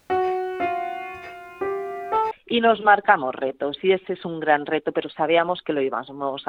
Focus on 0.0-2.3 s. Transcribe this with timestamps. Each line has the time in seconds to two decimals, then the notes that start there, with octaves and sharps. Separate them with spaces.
0.10 F#4
0.60 F4
1.61 G4
2.12 A4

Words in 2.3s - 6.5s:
Y nos marcamos retos, y ese es un gran reto, pero sabíamos que lo íbamos